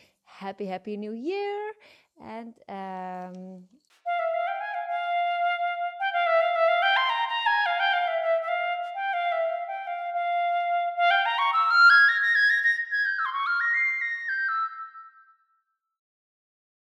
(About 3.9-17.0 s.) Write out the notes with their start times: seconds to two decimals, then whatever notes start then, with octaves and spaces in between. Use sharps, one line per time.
4.06 F5
4.19 E5
4.34 F5
4.47 G5
4.61 G#5
4.74 F5
4.88 F5
6.00 G5
6.13 F5
6.26 E5
6.41 F5
6.55 E5
6.68 F5
6.82 G5
6.97 C6
7.09 A#5
7.29 A#5
7.46 G#5
7.66 F5
7.80 G5
7.93 F5
8.07 E5
8.21 E5
8.42 E5
8.48 F5
8.95 G5
9.13 F5
9.32 E5
9.49 F5
9.68 G5
9.87 F5
10.14 F5
10.97 F5
11.11 G5
11.26 A#5
11.39 C#6
11.53 E6
11.71 F6
11.90 G#6
12.09 A#6
12.21 A#6
12.35 G#6
12.50 A#6
12.64 A#6
12.92 G#6
13.06 G6
13.19 E6
13.25 C6
13.33 C#6
13.46 F6
13.60 A#6
13.74 C7
14.01 A#6
14.29 G6
14.48 E6